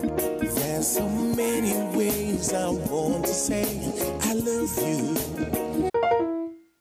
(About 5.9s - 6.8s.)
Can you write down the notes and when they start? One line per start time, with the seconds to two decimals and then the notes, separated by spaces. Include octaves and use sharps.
5.94 A#4
6.03 F5
6.11 A#4
6.19 E4